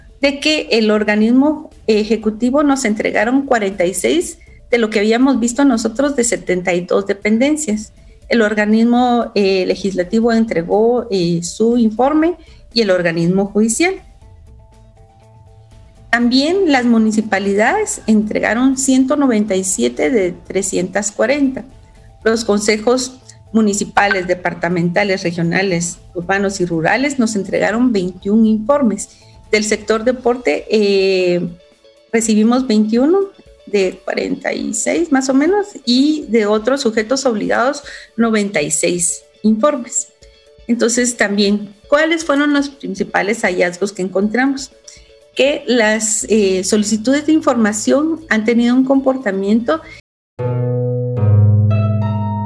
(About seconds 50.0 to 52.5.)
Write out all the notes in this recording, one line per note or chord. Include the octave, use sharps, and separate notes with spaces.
B2
G#2
E5
A#5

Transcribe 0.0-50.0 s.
de que el organismo ejecutivo nos entregaron 46 de lo que habíamos visto nosotros de 72 dependencias. El organismo eh, legislativo entregó eh, su informe y el organismo judicial. También las municipalidades entregaron 197 de 340. Los consejos municipales, departamentales, regionales, urbanos y rurales nos entregaron 21 informes. Del sector deporte eh, recibimos 21 de 46 más o menos y de otros sujetos obligados 96 informes. Entonces también, ¿cuáles fueron los principales hallazgos que encontramos? Que las eh, solicitudes de información han tenido un comportamiento